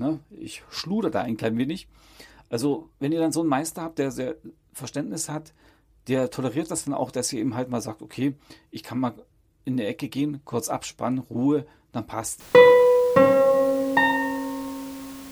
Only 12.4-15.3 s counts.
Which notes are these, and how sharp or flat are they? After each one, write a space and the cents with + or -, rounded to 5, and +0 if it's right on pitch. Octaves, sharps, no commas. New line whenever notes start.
B4 +0
C#4 -40
A#5 -25